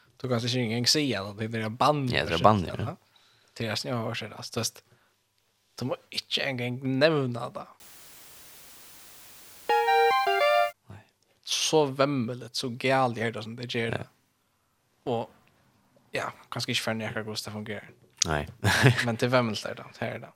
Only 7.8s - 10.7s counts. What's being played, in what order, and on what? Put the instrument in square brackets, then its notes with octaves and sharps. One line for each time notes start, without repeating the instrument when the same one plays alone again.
[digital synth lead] A#4 [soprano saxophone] G#5
[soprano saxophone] G5
[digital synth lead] C6
[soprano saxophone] G4 [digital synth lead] F5
[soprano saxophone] D5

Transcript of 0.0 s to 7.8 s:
då kanske inte ingen ser att det är band. Ja, det är band. Ja. Det är snö har sig alltså. De må inte en gång nämna det.